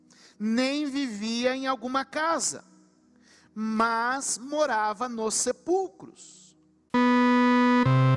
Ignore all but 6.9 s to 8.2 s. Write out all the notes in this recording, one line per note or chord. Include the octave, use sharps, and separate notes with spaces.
B3
C3